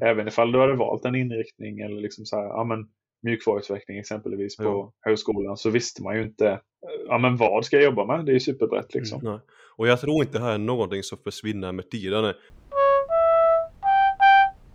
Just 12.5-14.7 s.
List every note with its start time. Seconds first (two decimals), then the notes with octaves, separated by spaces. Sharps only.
12.75 C#5
13.11 E5
13.84 G5
14.20 G5